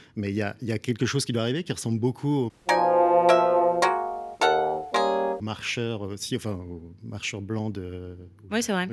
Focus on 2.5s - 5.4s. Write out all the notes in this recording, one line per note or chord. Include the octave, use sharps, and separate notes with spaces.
B2 F3 D#4 D5 G#5
A#3 E5
G#3 A#3 F#4
D#2 A4 F5 F#5
G3 G#3 A#3 C#4 G#4